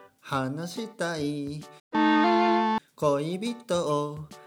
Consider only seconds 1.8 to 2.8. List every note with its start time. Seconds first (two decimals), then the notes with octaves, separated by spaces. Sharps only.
1.94 A3 D#4
2.24 F4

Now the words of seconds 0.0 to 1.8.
話したい